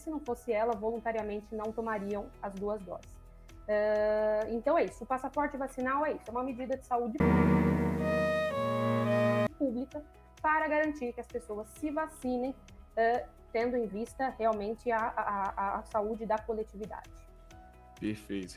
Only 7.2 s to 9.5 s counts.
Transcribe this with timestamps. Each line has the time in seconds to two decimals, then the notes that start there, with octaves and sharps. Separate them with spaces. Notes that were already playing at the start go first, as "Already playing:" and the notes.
Already playing: E2 D#3 F#3 A#3
8.01 D#5
8.54 A#2 G#3 C#5
9.07 D#5